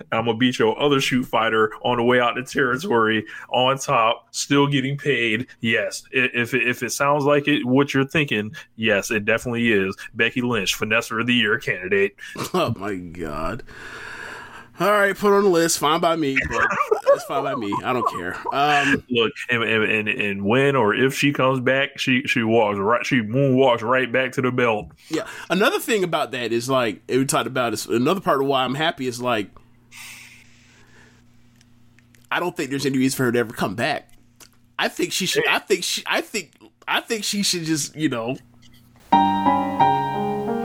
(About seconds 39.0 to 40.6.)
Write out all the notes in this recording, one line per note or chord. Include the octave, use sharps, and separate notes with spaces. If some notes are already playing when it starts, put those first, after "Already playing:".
G2 G5 A#5
C#4 G#5 B5
C#3 G5 A#5
G#3
A#3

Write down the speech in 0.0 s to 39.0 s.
I'm gonna beat your other shoot fighter on the way out the territory on top, still getting paid. Yes, if it, if it sounds like it, what you're thinking, yes, it definitely is. Becky Lynch, Finesse of the Year candidate. Oh my god. All right, put on the list. Fine by me, but that's fine by me. I don't care. Um, Look, and, and and and when or if she comes back, she she walks right, she moonwalks right back to the belt. yeah. Another thing about that is like we talked about is another part of why I'm happy is like I don't think there's any reason for her to ever come back. I think she should. I think she. I think. I think she should just. You know.